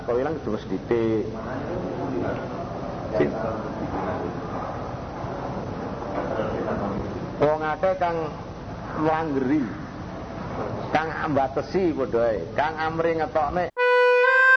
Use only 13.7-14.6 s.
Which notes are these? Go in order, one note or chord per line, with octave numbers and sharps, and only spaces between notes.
B4
C5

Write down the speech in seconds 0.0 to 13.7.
kau ilang cuma sedikit Wong akeh kang mlanggeri kang ambatesi padha kang amri ngetokne